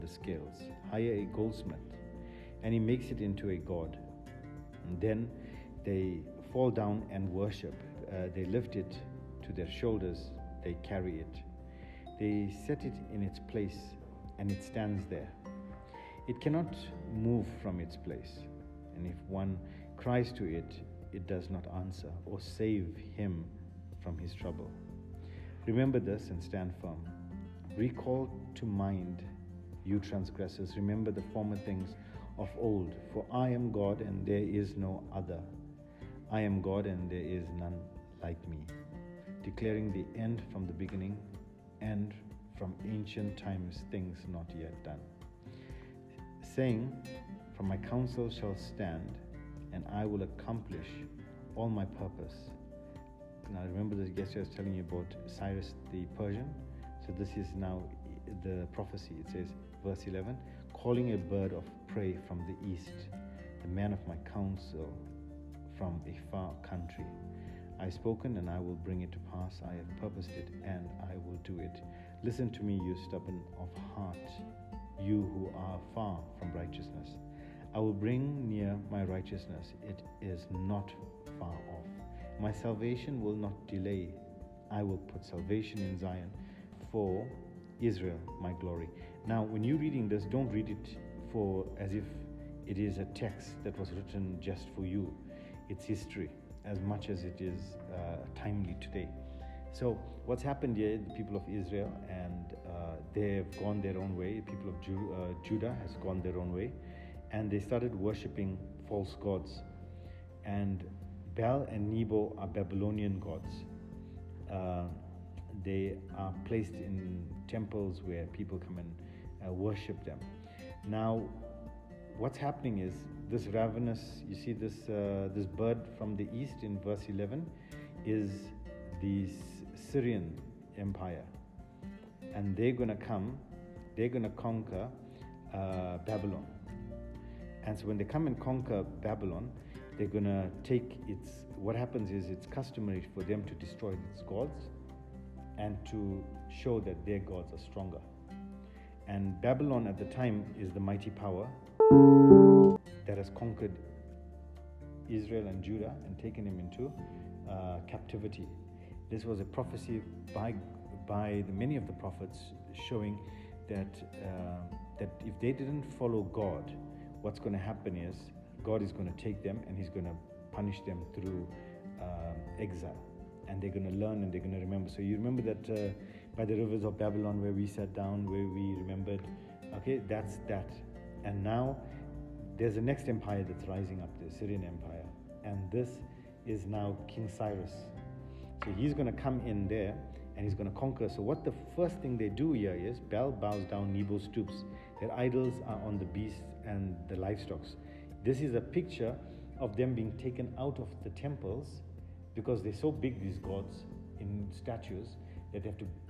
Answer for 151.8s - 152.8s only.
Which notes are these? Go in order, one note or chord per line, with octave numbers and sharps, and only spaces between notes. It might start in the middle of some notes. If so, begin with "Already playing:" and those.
Already playing: A4
C#3
G3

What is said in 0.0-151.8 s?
the scales, hire a goldsmith, and he makes it into a god. And then they fall down and worship. Uh, they lift it to their shoulders, they carry it. They set it in its place, and it stands there. It cannot move from its place, and if one cries to it, it does not answer or save him from his trouble. Remember this and stand firm. Recall to mind, you transgressors, remember the former things of old, for I am God and there is no other. I am God and there is none like me, declaring the end from the beginning and from ancient times things not yet done. Saying, From my counsel shall stand, and I will accomplish all my purpose. Now, remember that yesterday I was telling you about Cyrus the Persian? So, this is now the prophecy. It says, verse 11, calling a bird of prey from the east, the man of my counsel from a far country. I have spoken and I will bring it to pass. I have purposed it and I will do it. Listen to me, you stubborn of heart, you who are far from righteousness. I will bring near my righteousness. It is not far off. My salvation will not delay. I will put salvation in Zion for Israel, my glory. Now, when you're reading this, don't read it for as if it is a text that was written just for you. It's history as much as it is uh, timely today. So, what's happened here, the people of Israel, and uh, they've gone their own way. The people of Ju- uh, Judah has gone their own way, and they started worshiping false gods. And Bel and Nebo are Babylonian gods. They are placed in temples where people come and uh, worship them. Now, what's happening is this ravenous, you see this, uh, this bird from the east in verse 11 is the Syrian Empire. And they're going to come, they're going to conquer uh, Babylon. And so when they come and conquer Babylon, they're going to take its, what happens is it's customary for them to destroy its gods and to show that their gods are stronger. And Babylon at the time is the mighty power